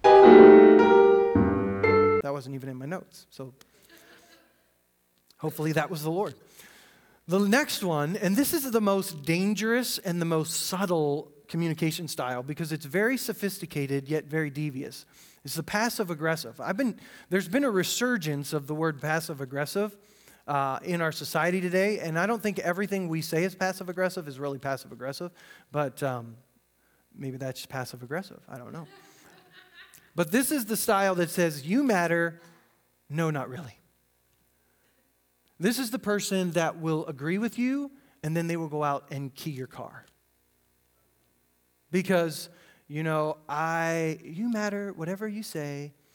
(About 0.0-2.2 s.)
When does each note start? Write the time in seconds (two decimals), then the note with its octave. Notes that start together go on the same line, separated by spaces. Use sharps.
0.04 G4 B4 D#5 G#5
0.22 G3 A3 A#3 D#4 F#4 G4
0.79 G4 A#4
1.35 G2
1.83 A4 C7